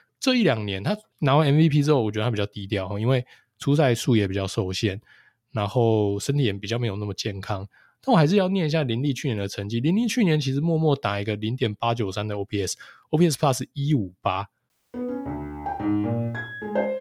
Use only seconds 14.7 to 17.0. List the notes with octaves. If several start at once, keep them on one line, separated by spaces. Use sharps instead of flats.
B3
C#4
D2
G5
G#2
A#2
G#6
G#3
C5